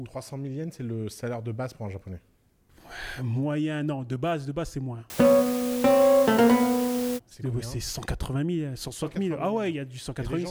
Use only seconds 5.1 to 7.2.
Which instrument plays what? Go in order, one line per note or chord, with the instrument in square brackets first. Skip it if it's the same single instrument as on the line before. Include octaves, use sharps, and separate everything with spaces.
[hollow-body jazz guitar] B3 [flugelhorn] C#5
[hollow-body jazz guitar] C4 [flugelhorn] C#5
[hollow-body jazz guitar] A3
A#3
B3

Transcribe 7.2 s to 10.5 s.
C'est De- combien C'est 180 000, 160 000. Ah ouais, il y a du Et 180 les 000.